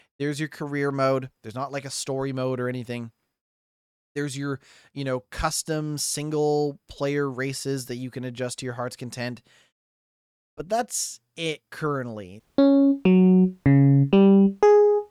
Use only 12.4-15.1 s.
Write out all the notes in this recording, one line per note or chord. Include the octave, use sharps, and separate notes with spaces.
C#4
F#3
C#3
G3
G#4